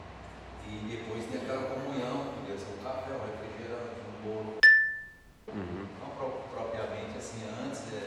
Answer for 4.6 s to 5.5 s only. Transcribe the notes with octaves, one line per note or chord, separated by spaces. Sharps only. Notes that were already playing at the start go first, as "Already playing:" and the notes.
A6